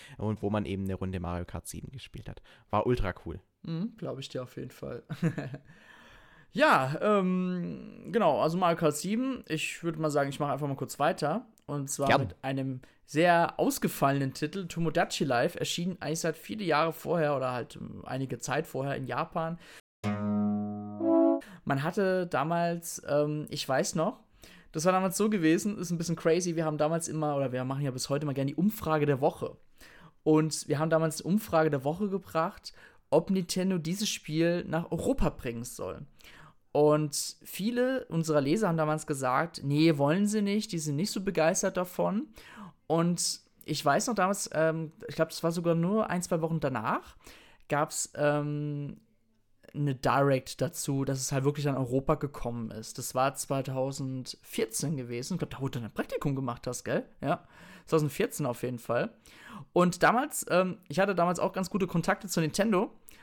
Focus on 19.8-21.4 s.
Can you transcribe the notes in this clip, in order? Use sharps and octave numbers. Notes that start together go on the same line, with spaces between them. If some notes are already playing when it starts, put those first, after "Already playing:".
G#2
C#4 E4